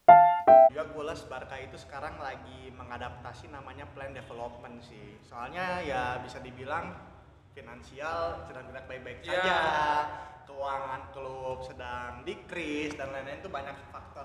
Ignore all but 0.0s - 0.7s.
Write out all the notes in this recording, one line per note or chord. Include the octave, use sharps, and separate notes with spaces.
F5 A5
E5 G5